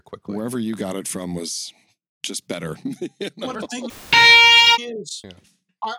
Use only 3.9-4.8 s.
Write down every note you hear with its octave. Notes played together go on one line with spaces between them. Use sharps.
A#4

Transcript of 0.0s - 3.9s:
quickly. Wherever you got it from was just better. You know? But the thing